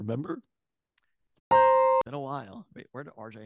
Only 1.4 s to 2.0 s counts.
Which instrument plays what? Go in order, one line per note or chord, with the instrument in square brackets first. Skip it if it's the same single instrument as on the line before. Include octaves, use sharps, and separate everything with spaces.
[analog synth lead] C5 [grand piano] A#5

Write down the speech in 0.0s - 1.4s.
remember. It's